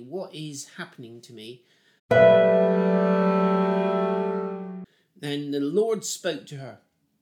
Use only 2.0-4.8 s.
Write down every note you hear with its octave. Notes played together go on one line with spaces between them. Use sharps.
F#3 G3 A3 B4 E5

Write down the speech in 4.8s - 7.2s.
And the Lord spoke to her.